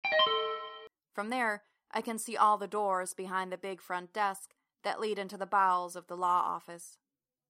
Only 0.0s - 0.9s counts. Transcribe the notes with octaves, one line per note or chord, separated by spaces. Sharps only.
G5
D#5
C6
A4